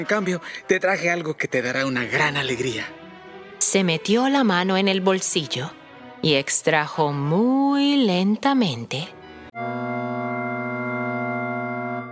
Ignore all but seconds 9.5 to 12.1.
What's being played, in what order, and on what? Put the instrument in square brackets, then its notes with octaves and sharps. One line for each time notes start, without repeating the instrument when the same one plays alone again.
[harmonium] B2 A#3 F5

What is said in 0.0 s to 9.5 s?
cambio, te traje algo que te dará una gran alegría. Se metió la mano en el bolsillo y extrajo muy lentamente